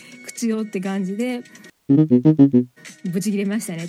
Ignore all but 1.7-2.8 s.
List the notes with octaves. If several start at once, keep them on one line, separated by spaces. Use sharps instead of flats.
C#3
D#3
B2
D#3
C#3
B2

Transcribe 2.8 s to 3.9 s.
ブチ切れましたね。